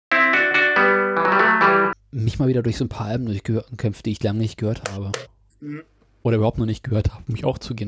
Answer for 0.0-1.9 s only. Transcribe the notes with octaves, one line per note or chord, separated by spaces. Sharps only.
C4 E4
D4 F#4
D4 F#4
G3 B3
E3
F#3
G3
F#3 A3
E3 G3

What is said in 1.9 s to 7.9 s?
mich mal wieder durch so ein paar Alben durchgekämpft, die ich lange nicht gehört habe. Mhm. Oder überhaupt noch nicht gehört habe, um mich auch zu gehen.